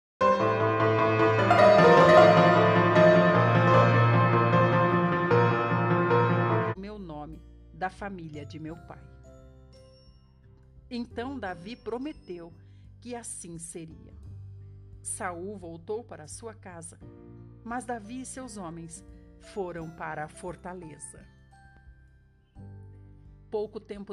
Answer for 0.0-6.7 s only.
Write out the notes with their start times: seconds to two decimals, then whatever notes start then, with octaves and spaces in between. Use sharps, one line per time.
0.21 G3 C5
0.40 A2
0.60 A2
0.80 A2
0.99 A2
1.19 A2
1.38 G3 D5
1.50 F5
1.58 G3 D#5
1.78 F3
1.84 A#4
1.92 C5
1.97 F3 D5
2.09 D#5
2.17 A2 F5
2.37 F3
2.56 A2
2.75 F3
2.95 F3 D#5
3.15 F3
3.35 A#2
3.55 F3
3.67 C5
3.73 A#2 D5
3.94 A#2
4.13 F3
4.33 A#2
4.52 F3 C5
4.72 F3
4.92 F3
5.12 F3
5.31 A#2 A#4
5.51 A#2
5.70 F3
5.90 F3
6.10 A#2 A#4
6.29 F3
6.50 A2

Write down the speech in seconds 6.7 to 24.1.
meu nome da família de meu pai. Então Davi prometeu que assim seria. Saul voltou para sua casa, mas Davi e seus homens foram para a fortaleza. Pouco tempo